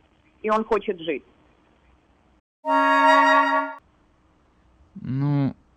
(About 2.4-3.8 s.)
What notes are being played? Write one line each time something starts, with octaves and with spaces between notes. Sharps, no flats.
C#4 D#5 A#5